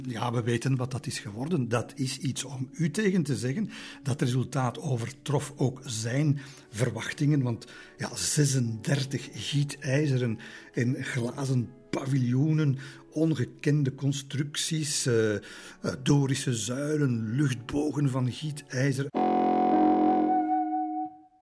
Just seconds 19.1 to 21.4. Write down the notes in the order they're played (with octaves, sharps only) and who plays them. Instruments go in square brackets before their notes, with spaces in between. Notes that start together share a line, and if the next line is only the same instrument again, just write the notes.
[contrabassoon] F1 [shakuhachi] F#5
[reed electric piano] D#4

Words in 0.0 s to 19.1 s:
Ja, we weten wat dat is geworden. Dat is iets om u tegen te zeggen. Dat resultaat overtrof ook zijn verwachtingen. Want ja, 36 gietijzeren en glazen paviljoenen, ongekende constructies, uh, Dorische zuilen, luchtbogen van gietijzer.